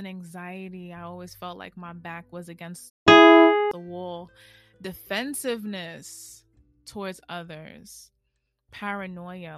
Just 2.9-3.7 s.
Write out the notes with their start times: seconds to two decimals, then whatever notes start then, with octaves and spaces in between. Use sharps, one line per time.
3.08 E4 G#4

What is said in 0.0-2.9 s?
an anxiety. I always felt like my back was against